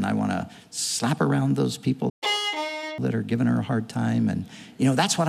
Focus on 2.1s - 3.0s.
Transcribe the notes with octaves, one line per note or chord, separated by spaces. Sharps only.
G#4
D#4